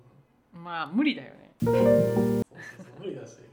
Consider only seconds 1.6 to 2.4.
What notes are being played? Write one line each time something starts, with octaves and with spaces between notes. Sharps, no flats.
A#2 A#4
C5
G3 A#3
D5
A#2
G3 A#3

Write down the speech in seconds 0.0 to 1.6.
まあ無理だよね。